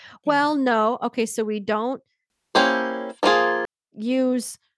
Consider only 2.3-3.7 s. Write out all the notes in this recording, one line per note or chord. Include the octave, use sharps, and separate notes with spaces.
A#3 C#4 E4 G4 C5
F3 A#3 C#4 F4 G#4